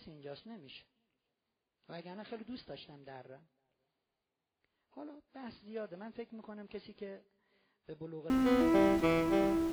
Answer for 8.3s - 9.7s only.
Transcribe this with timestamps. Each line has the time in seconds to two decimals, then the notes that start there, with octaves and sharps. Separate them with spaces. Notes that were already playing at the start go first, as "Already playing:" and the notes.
Already playing: C4
8.45 B3
8.60 E4
8.74 G3
9.03 E3 E4
9.31 G3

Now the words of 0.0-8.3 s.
اینجاست نمیشه. وگرنه خیلی دوست داشتم درم حالا بحث زیاده. من فکر می‌کنم کسی که به بلوغ